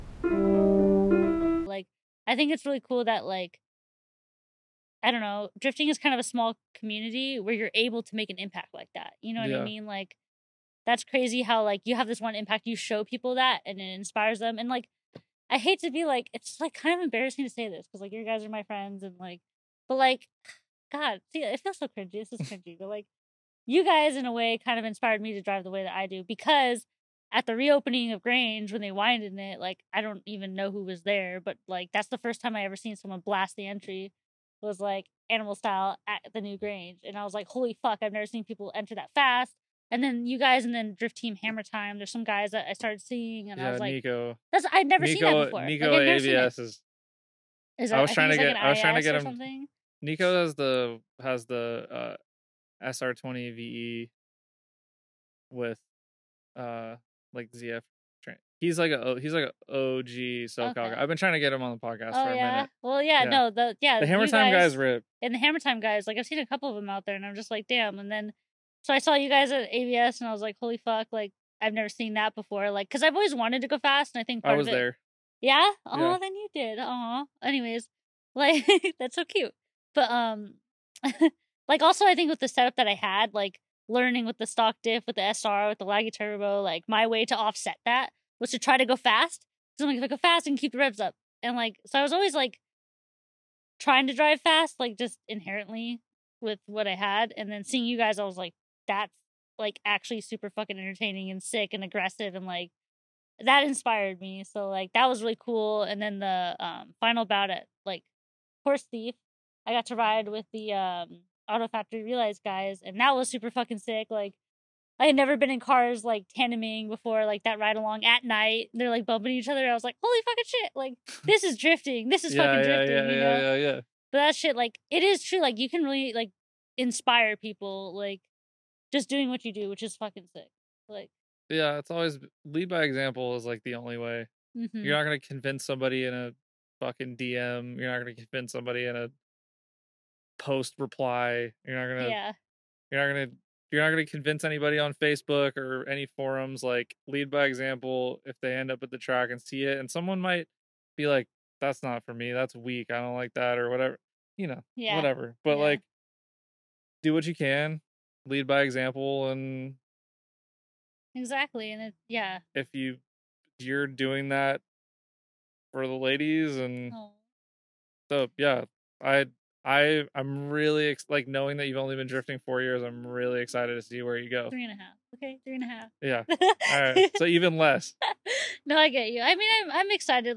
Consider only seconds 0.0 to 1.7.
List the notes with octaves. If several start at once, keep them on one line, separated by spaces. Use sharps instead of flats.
F4
G3 E4
E4
D#4
D4
F4
E4
E4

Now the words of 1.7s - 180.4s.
Like I think it's really cool that like I don't know, drifting is kind of a small community where you're able to make an impact like that. You know what Yeah. I mean? Like that's crazy how like you have this one impact, you show people that, and it inspires them. And like I hate to be like, it's like kind of embarrassing to say this because like you guys are my friends and like, but like, God, see, it feels so cringy. This is cringy, but like you guys in a way kind of inspired me to drive the way that I do because at the reopening of Grange when they winded it, like I don't even know who was there, but like that's the first time I ever seen someone blast the entry was like animal style at the new Grange. And I was like, holy fuck, I've never seen people enter that fast. And then you guys and then Drift Team Hammer Time, there's some guys that I started seeing and I was like, Nico. that's I'd never seen that before. Nico like, I'd never seen it. AVS is Is I was think trying to it's like get- I was trying to get him- something. Nico has the has the uh SR20 VE with uh like ZF train. He's like a he's like a OG SoCal Okay. guy. I've been trying to get him on the podcast Oh for a yeah. minute. Well, yeah, Yeah. no, the yeah, The Hammer Time guys, guys rip. and the Hammer Time guys, like I've seen a couple of them out there, and I'm just like, damn. And then, so I saw you guys at AVS, and I was like, holy fuck, like I've never seen that before. Like, because I've always wanted to go fast, and I think I was it, there. yeah. Oh, Yeah. then you did. Oh, anyways, like that's so cute. But um, like also I think with the setup that I had, like learning with the stock diff, with the SR, with the laggy turbo, like my way to offset that was to try to go fast. So I'm like, if I go fast and keep the revs up, and like, so I was always like trying to drive fast, like just inherently with what I had, and then seeing you guys, I was like, that's like actually super fucking entertaining and sick and aggressive and like that inspired me. So like that was really cool. And then the um final bout at like Horse Thief, I got to ride with the um Auto Factory Realize guys, and that was super fucking sick. Like I had never been in cars like tandeming before, like that ride along at night. They're like bumping each other. I was like, holy fucking shit! Like this is drifting. This is yeah, fucking yeah, drifting. yeah, you yeah, know? yeah, yeah. But that shit, like, it is true. Like, you can really like inspire people, like, just doing what you do, which is fucking sick. Like, Yeah, it's always lead by example is like the only way. mhm. You're not gonna convince somebody in a fucking DM. You're not gonna convince somebody in a post reply. You're not gonna. yeah, You're not gonna. You're not gonna convince anybody on Facebook or any forums. Like lead by example. If they end up at the track and see it, and someone might be like, "That's not for me. That's weak. I don't like that," or whatever. You know, yeah, whatever. But Yeah. like, do what you can. Lead by example, and exactly. And it, yeah. if you you're doing that for the ladies and Oh. so yeah i i i'm really ex- like knowing that you've only been drifting four years i'm really excited to see where you go Three and a half. Okay, three and a half. yeah all right so even less no, I get you. I mean, I'm I'm excited.